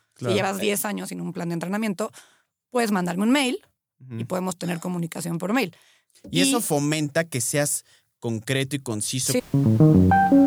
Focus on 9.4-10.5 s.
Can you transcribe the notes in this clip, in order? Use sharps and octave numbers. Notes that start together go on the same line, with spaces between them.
C#3
A2
D#3
F#2
G5
C#4